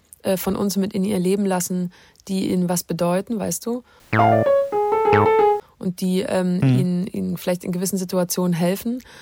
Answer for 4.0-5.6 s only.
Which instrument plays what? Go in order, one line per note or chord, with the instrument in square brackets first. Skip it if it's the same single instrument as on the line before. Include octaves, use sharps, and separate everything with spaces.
[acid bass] A2
[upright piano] F5
D5
C#5
G#4
A4
G#4
[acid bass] G#2 [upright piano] A4
[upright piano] A4
G#4